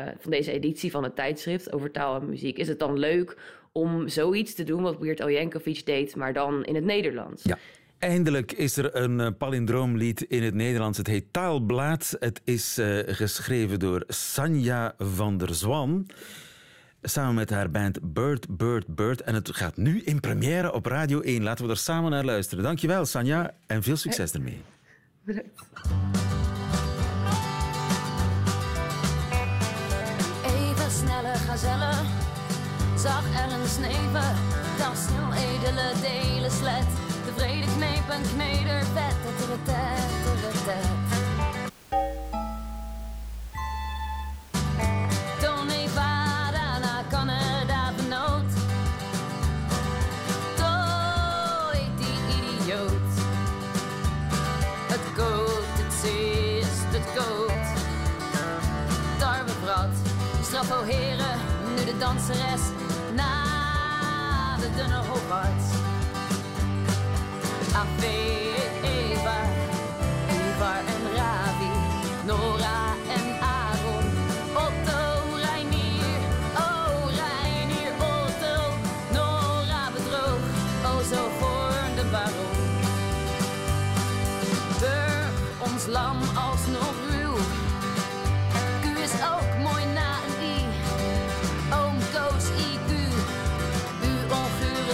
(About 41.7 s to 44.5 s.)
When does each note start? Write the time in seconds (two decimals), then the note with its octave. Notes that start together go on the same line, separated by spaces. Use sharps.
41.92 A1 D#4 A#4 C#5 G5
42.33 A3 E5 G#5
43.55 C#2 A5 C6 B6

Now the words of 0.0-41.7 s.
van deze editie van het tijdschrift over taal en muziek, is het dan leuk om zoiets te doen wat Weird Al Yankovic deed, maar dan in het Nederlands. Ja. Eindelijk is er een eh, palindroomlied in het Nederlands. Het heet Taalblaad. Het is uh, geschreven door Sanja van der Zwan. Samen met haar band Bird, Bird, Bird. En het gaat nu in première op Radio 1. Laten we er samen naar luisteren. Dankjewel, Sanja. En veel succes ermee. Zag neven, dan snel edele. Tevreden kneep en kneder vet, tet, tet,